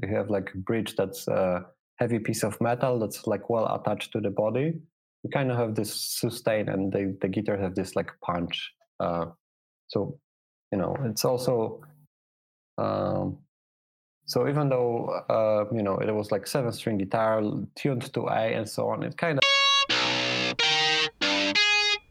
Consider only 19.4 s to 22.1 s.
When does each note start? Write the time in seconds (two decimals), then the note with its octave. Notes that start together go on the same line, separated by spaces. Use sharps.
19.43 C#5
19.90 B1
20.60 A#4 G5
21.22 G2
21.56 G#4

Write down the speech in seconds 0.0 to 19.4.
they have like a bridge that's a heavy piece of metal that's like well attached to the body. You kind of have this sustain, and the the guitars have this like punch. Uh, so you know it's also um, so even though uh, you know it was like seven string guitar tuned to A and so on, it kind